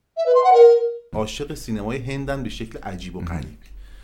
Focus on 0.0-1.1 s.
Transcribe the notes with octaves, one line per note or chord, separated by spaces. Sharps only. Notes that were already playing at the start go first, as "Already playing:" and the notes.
E5
B4
C6
F#5
A#4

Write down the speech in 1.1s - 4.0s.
عاشق سینمای هندن به شکل عجیب و غریبی